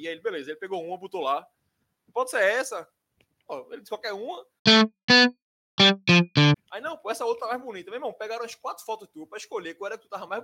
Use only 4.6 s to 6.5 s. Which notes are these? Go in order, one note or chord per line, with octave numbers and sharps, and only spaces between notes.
A3
B3
G3
F3
D3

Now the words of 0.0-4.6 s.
Aí ele, beleza, ele pegou uma, botou lá. Pode ser essa. Ó, ele disse qualquer uma.